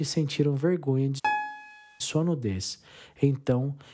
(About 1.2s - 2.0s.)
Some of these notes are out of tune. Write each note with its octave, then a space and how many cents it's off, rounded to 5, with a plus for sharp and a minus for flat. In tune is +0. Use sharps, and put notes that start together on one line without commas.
G#5 +25